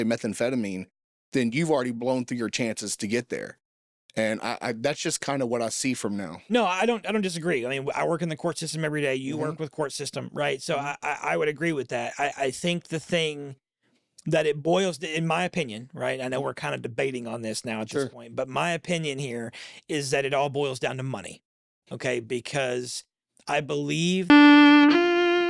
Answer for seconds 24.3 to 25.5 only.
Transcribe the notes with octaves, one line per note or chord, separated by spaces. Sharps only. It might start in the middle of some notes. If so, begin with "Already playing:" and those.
Already playing: D4
F4